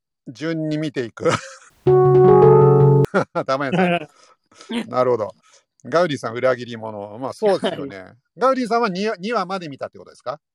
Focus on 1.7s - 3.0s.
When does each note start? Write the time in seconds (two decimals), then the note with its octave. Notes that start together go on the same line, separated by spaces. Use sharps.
1.86 C#3 F#4
2.05 C#3
2.15 F#4
2.24 F#3 G#4
2.42 C#3 A4
2.61 C#3
2.80 C#3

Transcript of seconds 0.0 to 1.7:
順に見ていく。